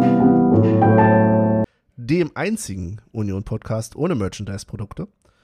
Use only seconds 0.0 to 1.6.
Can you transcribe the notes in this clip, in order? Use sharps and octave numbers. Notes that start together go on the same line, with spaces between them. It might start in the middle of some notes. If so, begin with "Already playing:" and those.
Already playing: C3 E3 G3 B3 F5
C3 E3 G3 B3
A2 F#3 A3
A2 F#3 A3 G5
A5